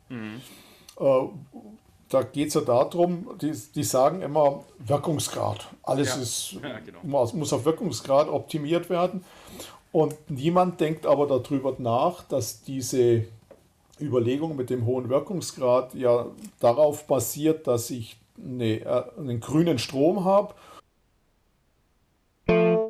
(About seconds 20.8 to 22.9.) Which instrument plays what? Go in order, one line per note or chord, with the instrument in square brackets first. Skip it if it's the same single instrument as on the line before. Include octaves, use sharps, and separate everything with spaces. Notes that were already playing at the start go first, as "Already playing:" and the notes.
[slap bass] F3 [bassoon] A3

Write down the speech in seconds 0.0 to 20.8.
Mhm. Äh, da geht es ja darum, die, die sagen immer Wirkungsgrad. Alles ja. ist, ja, genau. muss auf Wirkungsgrad optimiert werden. Und niemand denkt aber darüber nach, dass diese Überlegung mit dem hohen Wirkungsgrad ja darauf basiert, dass ich eine, äh, einen grünen Strom habe